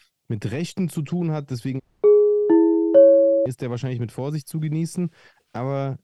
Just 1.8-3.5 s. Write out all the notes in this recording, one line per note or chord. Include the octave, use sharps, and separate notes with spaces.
G#4
E4
C#5